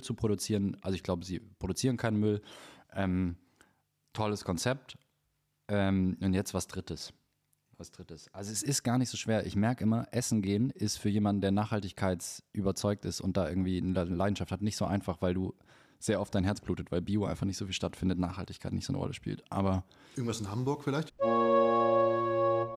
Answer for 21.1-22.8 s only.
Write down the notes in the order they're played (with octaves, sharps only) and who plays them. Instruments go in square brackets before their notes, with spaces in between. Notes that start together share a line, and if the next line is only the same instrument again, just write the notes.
[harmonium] A#2 C#5